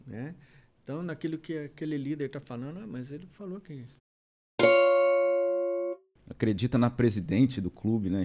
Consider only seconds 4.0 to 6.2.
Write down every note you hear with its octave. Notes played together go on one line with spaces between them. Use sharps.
F4 C#5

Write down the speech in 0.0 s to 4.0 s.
Né? Então, naquilo que aquele líder está falando, ah, mas ele falou que.